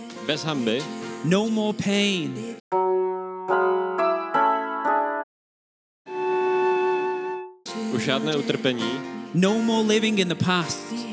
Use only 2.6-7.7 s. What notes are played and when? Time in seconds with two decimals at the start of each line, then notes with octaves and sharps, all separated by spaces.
2.72 F#3
3.48 F#3 G#3 F5 B5
3.98 E4 D6 E6
4.34 A3 C#4 E5 B5
4.85 D4 G#4
6.11 F#4 A5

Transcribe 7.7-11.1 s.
už žádné utrpení, no more living in the past.